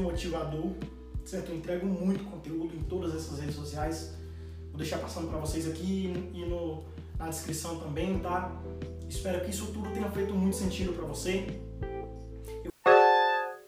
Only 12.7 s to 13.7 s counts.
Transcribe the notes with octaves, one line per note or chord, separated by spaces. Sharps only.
F#4 G#4 C5 D5 F#5 A5 D#6 G#6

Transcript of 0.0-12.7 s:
motivador, certo? Eu entrego muito conteúdo em todas essas redes sociais. Vou deixar passando para vocês aqui e no, na descrição também, tá? Espero que isso tudo tenha feito muito sentido para você. Eu